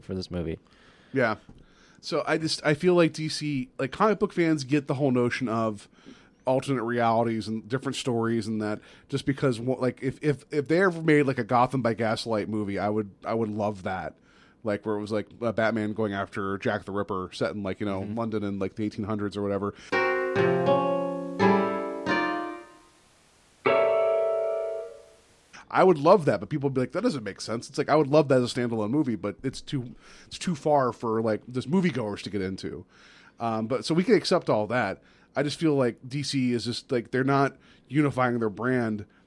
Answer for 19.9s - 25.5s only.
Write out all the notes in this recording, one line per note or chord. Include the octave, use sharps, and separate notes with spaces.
C4 F#4 A#4 C5
C3 F3
C#4
G3 E4 G#4 A4
D#4 F4 D5
G4 A4 A#4 C#5 D5 E5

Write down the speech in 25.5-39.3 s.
I would love that, but people would be like, "That doesn't make sense." It's like I would love that as a standalone movie, but it's too it's too far for like just moviegoers to get into. Um, but so we can accept all that. I just feel like DC is just like they're not unifying their brand